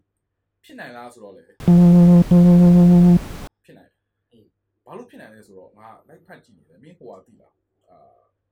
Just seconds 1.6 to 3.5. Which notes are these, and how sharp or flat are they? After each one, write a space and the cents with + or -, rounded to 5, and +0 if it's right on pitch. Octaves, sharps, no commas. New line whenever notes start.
F3 +0
F3 +10